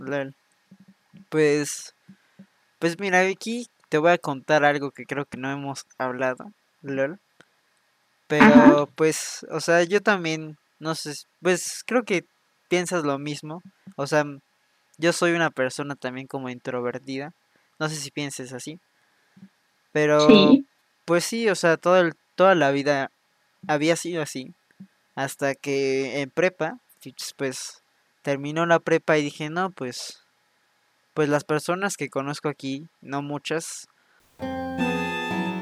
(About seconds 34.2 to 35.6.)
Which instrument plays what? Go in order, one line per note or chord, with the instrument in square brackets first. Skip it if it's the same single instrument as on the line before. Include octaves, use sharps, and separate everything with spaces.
[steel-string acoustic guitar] F2 C4
[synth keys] F3 B3 [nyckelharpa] G#4 A5
[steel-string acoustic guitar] F#3 C#4 E4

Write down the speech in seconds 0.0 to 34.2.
Pues pues mira, aquí te voy a contar algo que creo que no hemos hablado, lol. Pero pues, o sea, yo también no sé, pues creo que piensas lo mismo. O sea, yo soy una persona también como introvertida. No sé si pienses así. Pero pues sí, o sea, todo el, toda la vida había sido así. Hasta que en prepa, pues terminó la prepa y dije, no, pues, pues las personas que conozco aquí, no muchas,